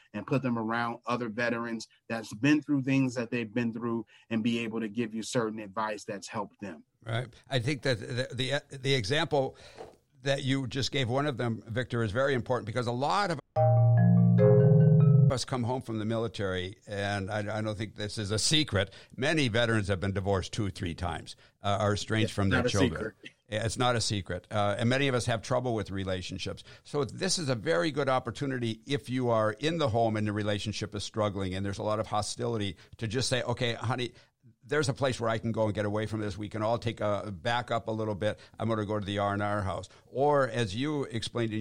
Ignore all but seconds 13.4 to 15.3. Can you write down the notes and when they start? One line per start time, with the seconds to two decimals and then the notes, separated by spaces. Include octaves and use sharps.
13.56 A#2 D#5 G5
13.77 A#2
13.97 F3
14.17 A#2
14.38 C3 G#4 C5
14.60 D#3
14.80 D#3
15.00 C3